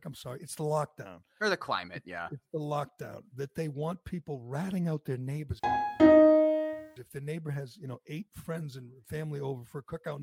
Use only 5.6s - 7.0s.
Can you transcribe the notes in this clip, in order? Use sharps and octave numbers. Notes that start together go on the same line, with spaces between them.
G#5
D#4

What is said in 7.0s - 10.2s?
If the neighbor has, you know, eight friends and family over for a cookout in